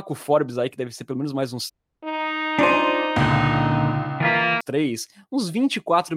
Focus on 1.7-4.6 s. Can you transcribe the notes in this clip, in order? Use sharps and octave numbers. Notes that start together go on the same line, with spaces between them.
D#4
D4 F4 C5 D5 G#5
C#2 A#2 D3
E3 A#3 F4 B4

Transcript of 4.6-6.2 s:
3, uns 24